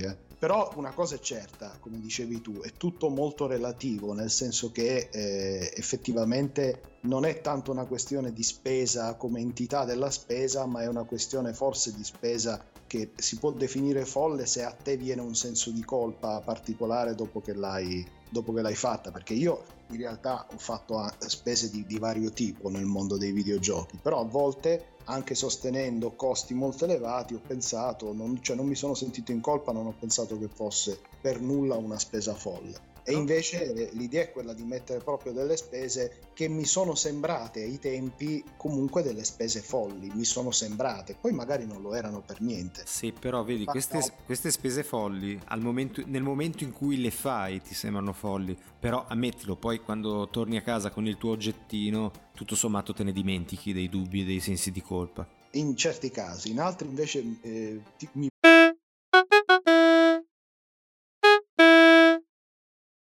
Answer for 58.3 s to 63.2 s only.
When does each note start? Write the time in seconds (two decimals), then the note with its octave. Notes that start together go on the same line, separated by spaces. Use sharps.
58.44 E4
59.14 F#4
59.32 G#4
59.49 F#4
59.67 E4
61.24 G#4
61.59 E4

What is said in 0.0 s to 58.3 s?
Eh? Però una cosa è certa, come dicevi tu, è tutto molto relativo, nel senso che eh, effettivamente non è tanto una questione di spesa come entità della spesa, ma è una questione forse di spesa che si può definire folle se a te viene un senso di colpa particolare dopo che l'hai, dopo che l'hai fatta, perché io in realtà ho fatto spese di, di vario tipo nel mondo dei videogiochi, però a volte anche sostenendo costi molto elevati, ho pensato, non, cioè non mi sono sentito in colpa, non ho pensato che fosse per nulla una spesa folle. E invece l'idea è quella di mettere proprio delle spese che mi sono sembrate ai tempi comunque delle spese folli, mi sono sembrate, poi magari non lo erano per niente. Sì, però vedi, queste, no. queste, spese folli momento, nel momento in cui le fai ti sembrano folli, però ammettilo, poi quando torni a casa con il tuo oggettino, tutto sommato te ne dimentichi dei dubbi e dei sensi di colpa in certi casi, in altri invece eh, ti, mi